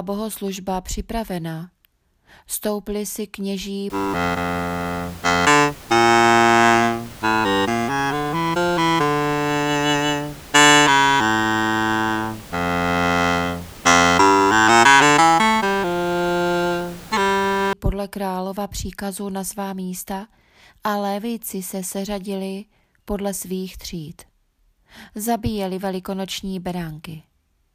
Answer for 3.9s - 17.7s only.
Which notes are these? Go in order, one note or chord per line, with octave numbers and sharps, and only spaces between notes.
G2
F2
F2
F2
D3
A#2
A2
G2
A#2
C#3
D3
E3
F3
E3
D3
D3
C#3
A2
F2
F2
G2
A2
A#2
C#3
D3
E3
A3
G3
F3
A3
G3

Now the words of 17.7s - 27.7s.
podle králova příkazu na svá místa a lévíci se seřadili podle svých tříd. Zabíjeli velikonoční beránky.